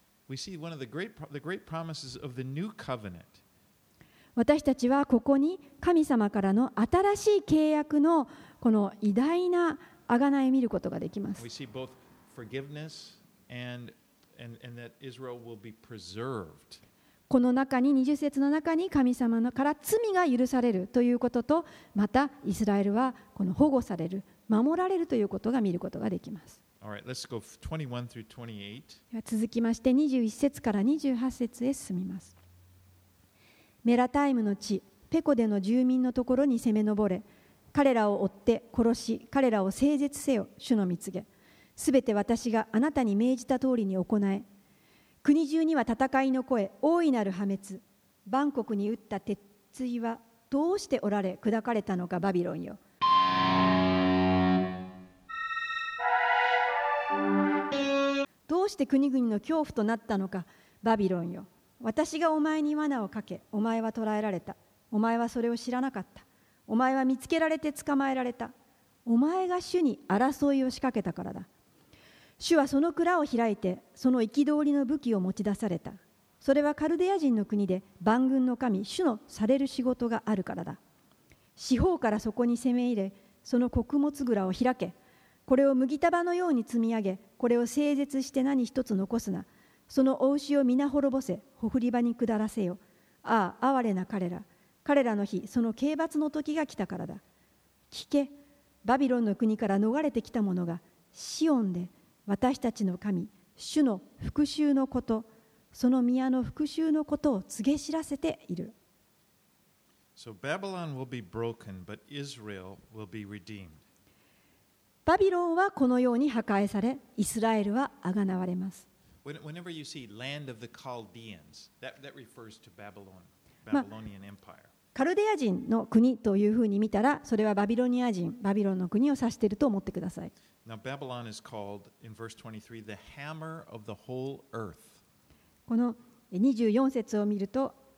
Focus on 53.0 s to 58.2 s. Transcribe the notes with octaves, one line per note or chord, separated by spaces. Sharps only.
F#2 C6
E6 A#6
B4 F5 F#5 G#5 A#5 B5
D5 A5
G3 D4
C#4